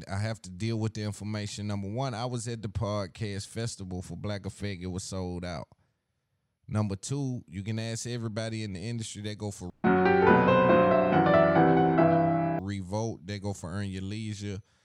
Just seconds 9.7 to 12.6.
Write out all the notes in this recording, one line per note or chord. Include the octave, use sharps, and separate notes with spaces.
F#2 F#3 F#4
G4
A4
C2 B2 F#3 B4
C5
G2 F#3 C5
E5
F#2 E3 F#5
D5
E5
C2 C3 E3 F#5
F#5
G2 E3 E5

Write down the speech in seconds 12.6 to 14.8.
Revolt. They go for Earn Your Leisure.